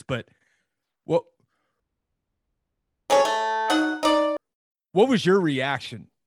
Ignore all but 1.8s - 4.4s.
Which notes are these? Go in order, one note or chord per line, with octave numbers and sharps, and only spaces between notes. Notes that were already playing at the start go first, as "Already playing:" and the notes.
F#3 G#4 A4 C#5
A3
F#3 D#4 F#5
D#4 D5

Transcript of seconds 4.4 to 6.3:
what was your reaction